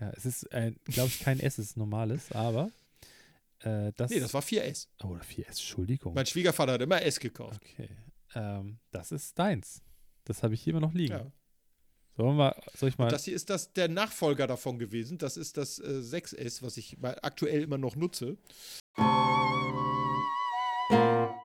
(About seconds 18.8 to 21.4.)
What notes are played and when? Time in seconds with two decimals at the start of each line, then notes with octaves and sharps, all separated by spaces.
18.98 D2 C3 A5 C#6
19.75 B5 C#6
20.51 F#5
20.90 A#2 A#3 C4 F#5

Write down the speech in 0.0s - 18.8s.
Ja, es ist, glaube ich, kein S, es ist normales, aber äh, das. Nee, das war 4S. Oh, oder 4S, Entschuldigung. Mein Schwiegervater hat immer S gekauft. Okay. Ähm, das ist deins. Das habe ich hier immer noch liegen. Ja. Sollen wir soll ich mal. Das hier ist das, der Nachfolger davon gewesen. Das ist das äh, 6S, was ich aktuell immer noch nutze.